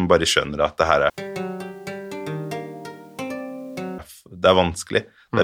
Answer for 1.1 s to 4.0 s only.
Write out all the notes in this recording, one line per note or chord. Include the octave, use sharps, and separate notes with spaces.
G3
F#3
G4
G3
D4
D#3
A#3
A#4
C4
D5
F#3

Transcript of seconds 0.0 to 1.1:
man bare skjønner at det her